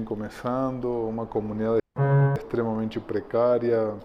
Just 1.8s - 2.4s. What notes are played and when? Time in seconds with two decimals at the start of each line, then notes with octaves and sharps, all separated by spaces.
1.96 C#3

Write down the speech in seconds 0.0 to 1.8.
começando, uma comunidade